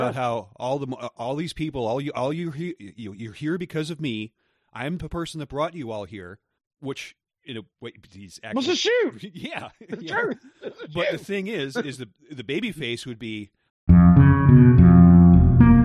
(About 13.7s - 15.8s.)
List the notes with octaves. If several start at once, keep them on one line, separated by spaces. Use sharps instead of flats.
F2
C#3
B2
F2
E1
A#3